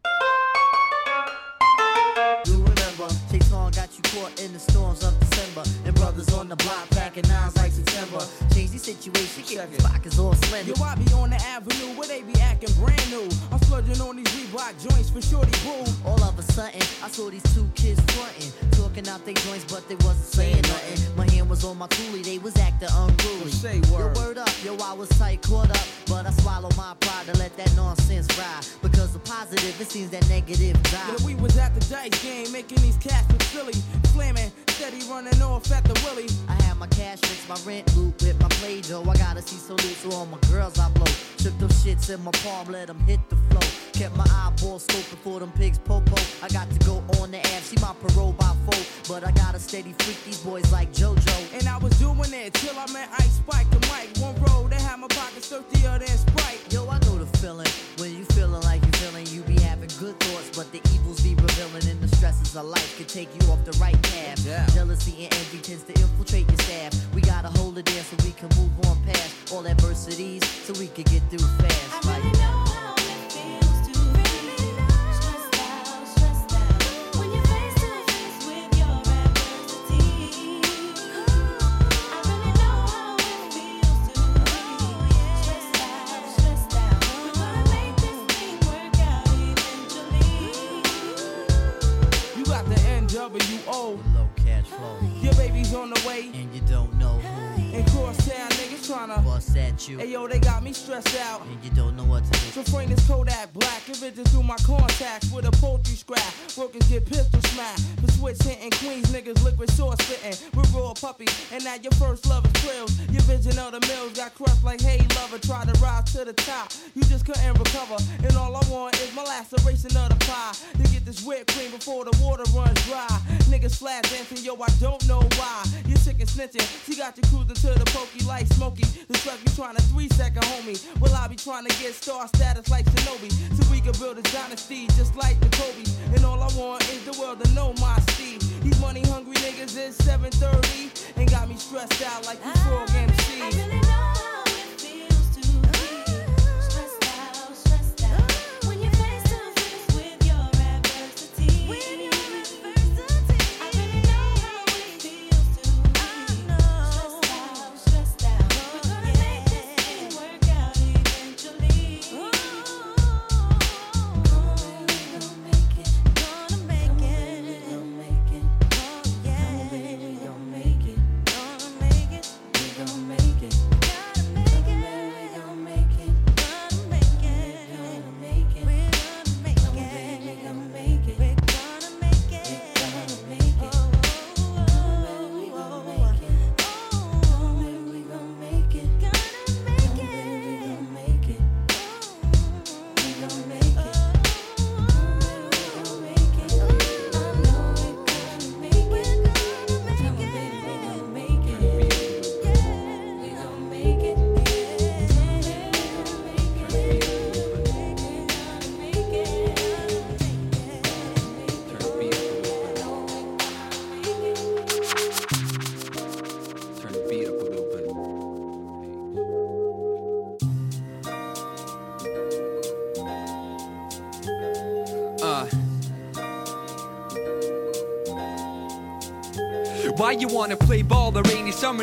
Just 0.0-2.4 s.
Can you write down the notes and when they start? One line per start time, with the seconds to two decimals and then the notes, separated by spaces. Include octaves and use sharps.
0.05 F5
0.20 C5
0.55 C#6
0.73 C#6
0.91 D5
1.06 C#4
1.27 F6
1.61 C6
1.78 A4
1.95 A#4
2.16 A#3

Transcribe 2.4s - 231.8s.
Do remember, Chase Long got you caught in the storms of December. And brothers on the block packing nines like September. Change the situation, get the pockets all slender. Yo, I be on the avenue where they be acting brand new. I'm splurging on these Reebok joints for shorty boo. All of a sudden, I saw these two kids frontin', talking out their joints, but they wasn't saying nothing. My hand was on my coolie, they was acting unruly. Say word. Yo, word. word up, yo, I was tight, caught up, but I swallowed my pride to let that nonsense ride. Because the positive, it seems that negative die. Yeah, we was at the dice game, making these cats look silly. Flamming, steady running off at the willy. I have my cash fix, my rent loot with my play dough. I gotta see so loose, so all my girls I blow. Shook them shits in my palm, let them hit the flow. Kept my eyeballs scoping for them pigs popo. I got to go on the app, see my parole by four. But I gotta steady freak these boys like JoJo. And I was doing it till I met Ice Spike the mic. One road, they had my pockets thirstier than Sprite. Yo, I know the feeling when you feeling of life can take you off the right path. Yeah. Jealousy and envy tends to infiltrate your staff. We gotta hold it there so we can move on past all adversities, so we can get through fast. I Like- really know at you, Hey yo, they got me stressed out. and you don't know what to do. So frame this Kodak black, it through my contacts with a poultry scrap. Workers get pistol smacked. For switch hitting queens, niggas liquid sauce spitting with raw puppies. And now your first love is thrills. Your vision of the mills got crushed like hey lover. Try to rise to the top, you just couldn't recover. And all I want is my laceration of the pie. To get this whipped cream before the water runs dry. Niggas flat dancing, yo, I don't know why. You sick and snitching. She got you cruising to the pokey like Smokey. The truck you trying to three second homie. Well, I be trying to get star status like Shinobi. So we can build a dynasty just like the Kobe. And all I want is the world to know my Steve. These money hungry niggas is 730 and got me stressed out like you frog I MCs. really know summer